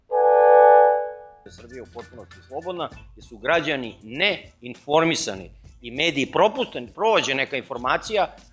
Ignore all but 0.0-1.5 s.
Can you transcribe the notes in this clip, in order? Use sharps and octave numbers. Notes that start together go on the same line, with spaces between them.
A4 B4 D5 F#5 G#5